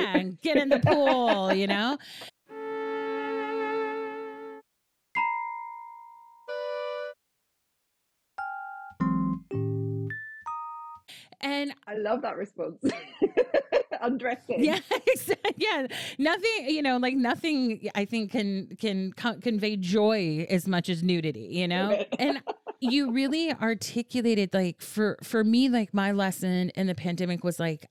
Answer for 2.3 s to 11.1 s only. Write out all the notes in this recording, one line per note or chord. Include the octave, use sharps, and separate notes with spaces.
C#4 A4
A#5 B5 C7
B4 D5
G5 G#5 F6
G1 E3 F#3 G#3 C4 C6
A2 D#3 C#4 G4
A6
A#5 D#6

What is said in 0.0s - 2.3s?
Yeah, and get in the pool, you know.